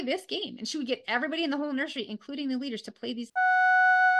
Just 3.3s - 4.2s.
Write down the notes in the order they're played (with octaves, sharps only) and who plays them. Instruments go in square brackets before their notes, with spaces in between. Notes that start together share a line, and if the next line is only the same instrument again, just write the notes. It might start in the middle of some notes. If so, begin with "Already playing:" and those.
[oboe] F#5